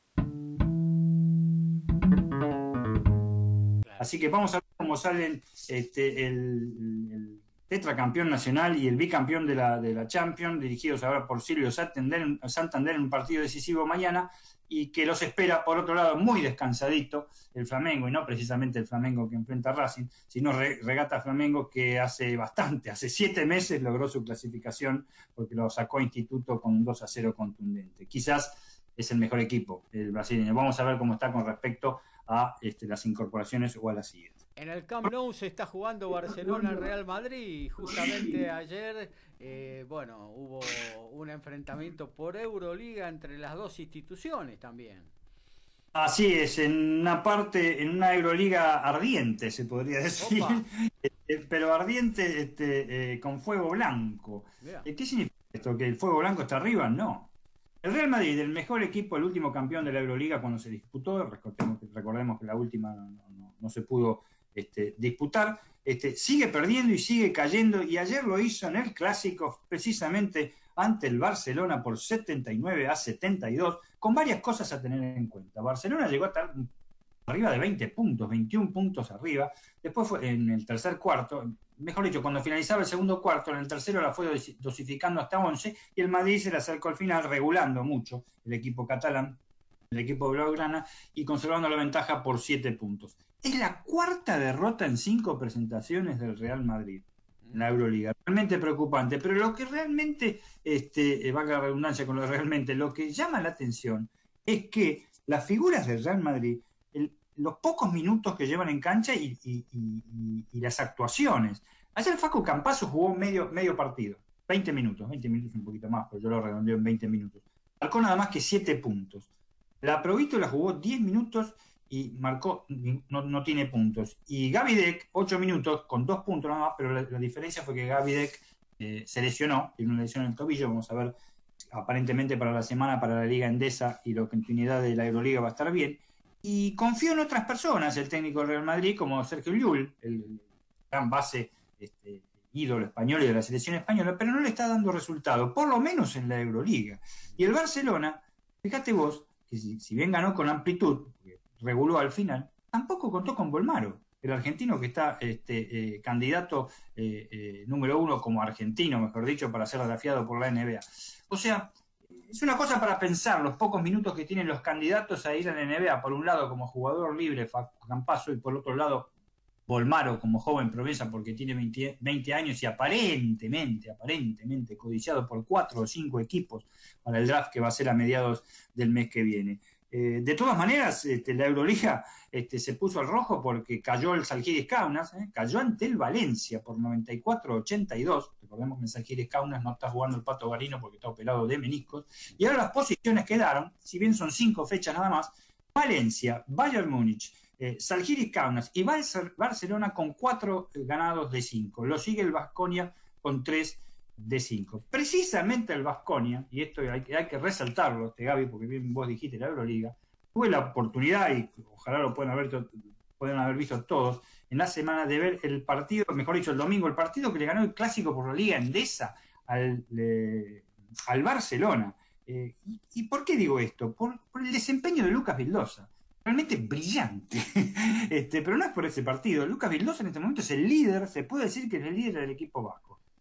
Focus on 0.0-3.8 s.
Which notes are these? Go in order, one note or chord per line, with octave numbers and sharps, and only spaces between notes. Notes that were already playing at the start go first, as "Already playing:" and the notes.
D3
E3
E3
F#3
D3
E3
C#3
D3
C#3
B2
A2
G#2
G#2